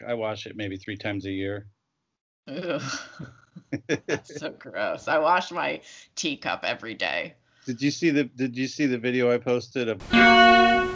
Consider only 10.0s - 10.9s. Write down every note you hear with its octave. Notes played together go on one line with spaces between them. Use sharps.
A#3 F#4